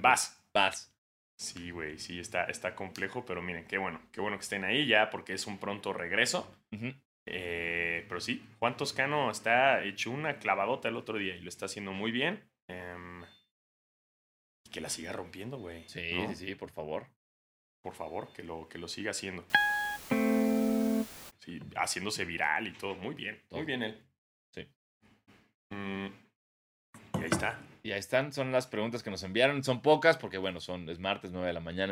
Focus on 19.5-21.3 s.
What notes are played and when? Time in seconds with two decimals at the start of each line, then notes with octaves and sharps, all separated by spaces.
19.55 G#5
20.11 A3 C4